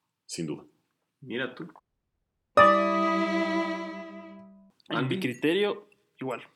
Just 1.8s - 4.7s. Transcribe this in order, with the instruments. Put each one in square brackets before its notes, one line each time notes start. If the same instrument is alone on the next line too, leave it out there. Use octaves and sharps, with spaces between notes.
[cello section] G3 E4 [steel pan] D5 [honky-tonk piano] D#6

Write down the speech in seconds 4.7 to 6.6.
En Andy. mi criterio, igual.